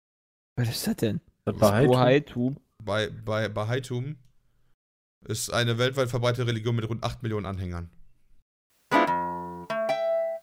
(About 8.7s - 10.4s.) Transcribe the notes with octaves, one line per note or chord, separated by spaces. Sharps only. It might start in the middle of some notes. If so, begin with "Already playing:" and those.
G#3 B3 C4 D4 E4 F4
F2
A3
E5 G5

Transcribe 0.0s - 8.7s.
was ist das denn? Das bei Bahaitum ist eine weltweit verbreitete Religion mit rund 8 Millionen Anhängern.